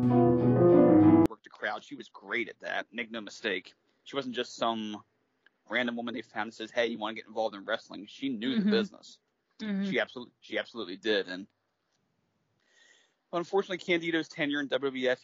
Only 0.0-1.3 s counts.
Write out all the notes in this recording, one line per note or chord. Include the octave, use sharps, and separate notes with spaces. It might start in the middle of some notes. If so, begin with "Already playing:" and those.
Already playing: B2
B3 F4
E2
B2 G#3
F3
B3 D4
G#2
E3 B3